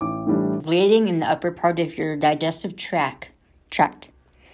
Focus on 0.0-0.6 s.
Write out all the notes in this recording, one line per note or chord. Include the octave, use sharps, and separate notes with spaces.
A1 D6
A2 E3 G3 D4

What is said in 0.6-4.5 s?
bleeding in the upper part of your digestive tract. tract.